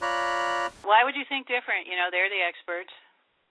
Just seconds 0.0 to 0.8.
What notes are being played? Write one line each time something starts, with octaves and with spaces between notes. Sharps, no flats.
F4 C#5 D5 A#5 B5 F#6